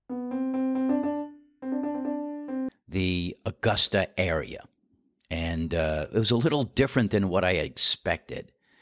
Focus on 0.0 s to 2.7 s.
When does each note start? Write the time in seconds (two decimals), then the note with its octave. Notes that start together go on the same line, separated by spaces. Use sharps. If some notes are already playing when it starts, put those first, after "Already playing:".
0.09 B3
0.31 C4
0.54 C4
0.75 C4
0.89 D4
1.03 D4
1.62 C4
1.72 D4
1.83 D4
1.94 C4
2.05 D4
2.48 C4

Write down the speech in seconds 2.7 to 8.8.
the Augusta area, and uh, it was a little different than what I expected.